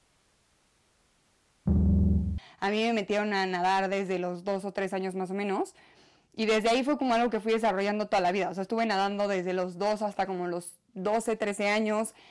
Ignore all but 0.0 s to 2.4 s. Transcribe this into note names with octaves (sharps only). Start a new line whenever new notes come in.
G1 D#2 F3 G3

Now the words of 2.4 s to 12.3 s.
a mí me metieron a nadar desde los dos o tres años más o menos. Y desde ahí fue como algo que fui desarrollando toda la vida. O sea, estuve nadando desde los 2 hasta como los 12, 13 años.